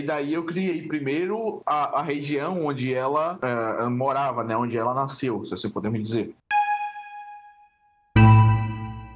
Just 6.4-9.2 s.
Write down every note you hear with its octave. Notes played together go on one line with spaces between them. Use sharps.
G#5
B1 A2 G5 B5 E7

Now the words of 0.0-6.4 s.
E daí eu criei primeiro a, a região onde ela eh, morava, né? Onde ela nasceu, se assim podemos dizer.